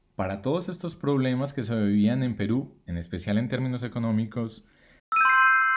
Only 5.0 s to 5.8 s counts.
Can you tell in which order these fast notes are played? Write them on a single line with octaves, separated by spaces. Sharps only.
E6 D#7 G6 C6 C7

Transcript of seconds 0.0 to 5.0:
para todos estos problemas que se vivían en Perú, en especial en términos económicos,